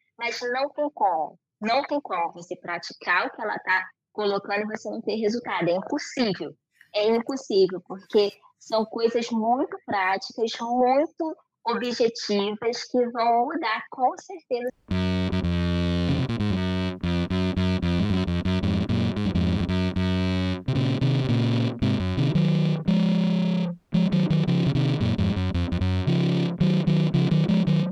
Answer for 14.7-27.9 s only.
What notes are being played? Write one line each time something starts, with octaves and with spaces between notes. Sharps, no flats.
F#2
F#2
F2
C#3
C3
A#2
G#2
F#2
F2
F#2
F#2
F2
G#2
F#2
F2
F#2
F2 G#2
F#2 A#2
G#2
F#2
F2 G#2
F2
F#2
F#2
C3
A#2 C#3
C3 D#3
C3
A#2 C#3
G#2 C3
F#2
C3 D#3
D#3 F#3
F3 G#3
F3 G#3
D#3 F#3
D#3 F#3
C#3 F3
C#3
C3 D#3
F#2 A#2
F2 G#2
F#2
F2
F2
F#2
C#3 F3
D#3 F#3
D#3 F#3
C#3 F3
D#3 F#3
F3 G#3
D#3 F#3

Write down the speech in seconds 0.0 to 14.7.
mas não tem como, não tem como você praticar o que ela está colocando e você não ter resultado. É impossível. É impossível, porque são coisas muito práticas, muito objetivas que vão mudar com certeza o